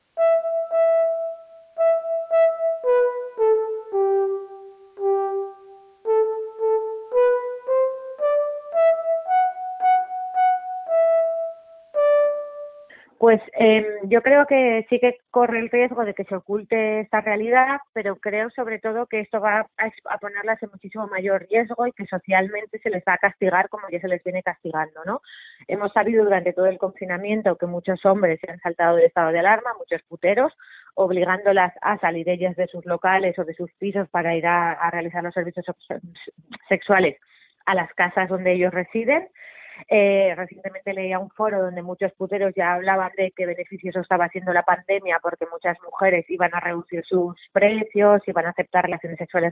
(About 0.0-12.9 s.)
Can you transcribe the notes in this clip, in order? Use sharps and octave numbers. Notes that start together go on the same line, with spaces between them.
E5
E5
E5
E5
B4
A4
G4
G4
A4
A4
B4
C5
D5
E5
F#5
F#5
F#5
E5
D5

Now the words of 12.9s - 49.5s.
Pues eh, yo creo que sí que corre el riesgo de que se oculte esta realidad, pero creo sobre todo que esto va a, a, ponerlas en muchísimo mayor riesgo y que socialmente se les va a castigar como ya se les viene castigando, ¿no? Hemos sabido durante todo el confinamiento que muchos hombres se han saltado del estado de alarma, muchos puteros, obligándolas a salir ellas de sus locales o de sus pisos para ir a, realizar los servicios sexuales a las casas donde ellos residen eh, recientemente leía un foro donde muchos puteros ya hablaban de qué beneficios estaba haciendo la pandemia porque muchas mujeres iban a reducir sus precios, iban a aceptar relaciones sexuales